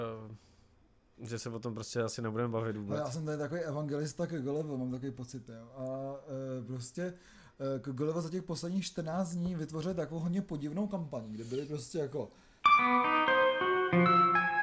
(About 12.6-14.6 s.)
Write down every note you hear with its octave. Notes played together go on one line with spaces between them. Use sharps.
D6
B3
D#4
C5
F#4
F3
E6
G#5